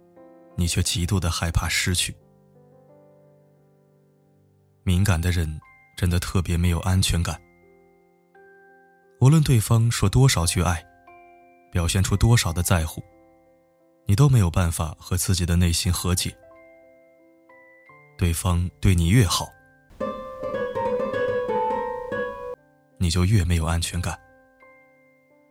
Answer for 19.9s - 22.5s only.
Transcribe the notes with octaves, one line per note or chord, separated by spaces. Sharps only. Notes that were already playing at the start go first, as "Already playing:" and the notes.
C5 D5
C5 D5
B4 C#5
A#4 C5
B4 C#5
C5 D5
B4 C#5
B4 C#5
A4 B4
A#4 C5
B4 C#5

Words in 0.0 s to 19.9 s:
你却极度的害怕失去。敏感的人真的特别没有安全感。无论对方说多少句爱，表现出多少的在乎，你都没有办法和自己的内心和解。对方对你越好，